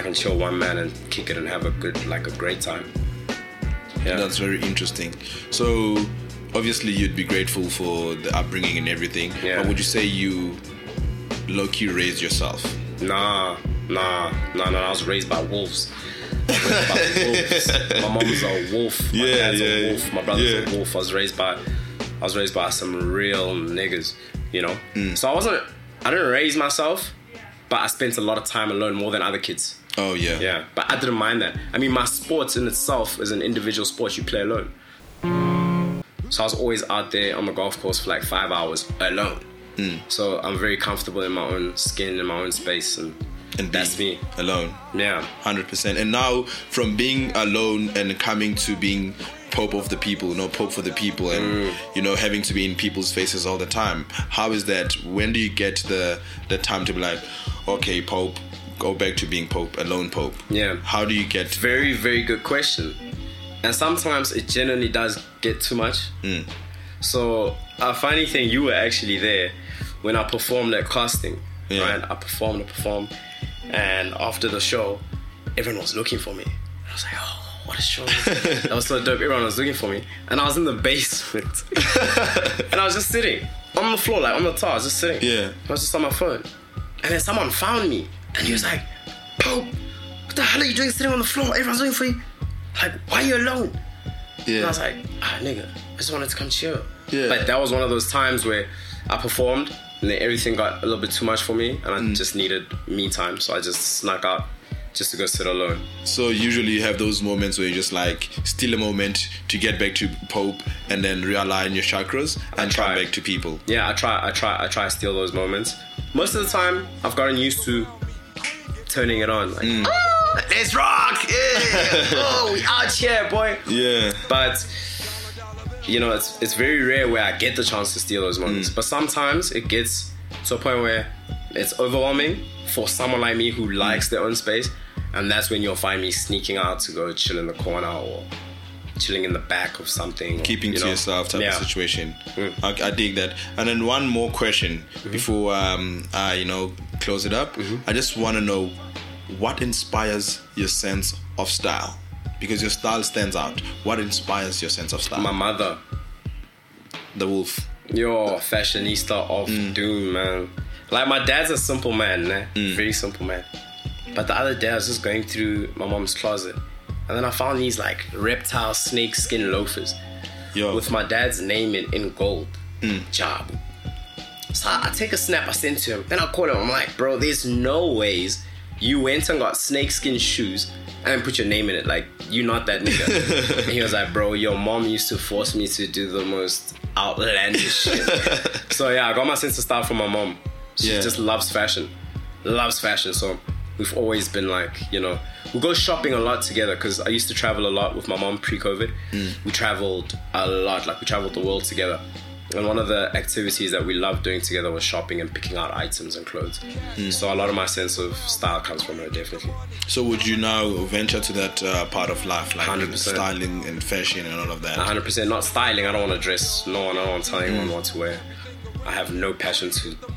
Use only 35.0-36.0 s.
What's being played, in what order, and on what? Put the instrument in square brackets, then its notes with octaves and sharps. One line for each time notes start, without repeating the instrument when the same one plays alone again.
[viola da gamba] A#2 C#3 [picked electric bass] F3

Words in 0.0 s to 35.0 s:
can chill one man and kick it and have a good, like a great time. Yeah. That's very interesting. So, obviously, you'd be grateful for the upbringing and everything. Yeah. But would you say you low key raised yourself? Nah, nah, nah, nah. I was raised by wolves. I was raised by wolves. My mom's a wolf. My Yeah, dad's yeah, a wolf. My brother's Yeah. a wolf. I was raised by, I was raised by some real niggas. You know. Mm. So I wasn't. I didn't raise myself, but I spent a lot of time alone more than other kids. Oh yeah. Yeah, but I didn't mind that. I mean, my sports in itself is an individual sport you play alone.